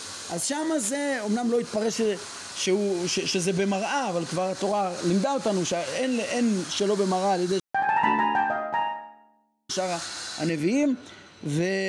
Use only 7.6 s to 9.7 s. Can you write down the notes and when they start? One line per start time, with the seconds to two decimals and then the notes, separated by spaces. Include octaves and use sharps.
7.75 G5
7.82 G#5
7.89 A5
7.96 A#5
8.03 A3 D4 F#4 A5 B5
8.19 G#5 A#5
8.35 G5 A5
8.50 D#5 F5
8.73 G#5 A#5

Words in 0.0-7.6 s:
אז שמה זה, אמנם לא התפרש שהוא, ש, שזה במראה, אבל כבר התורה לימדה אותנו שאין אין שלא במראה על ידי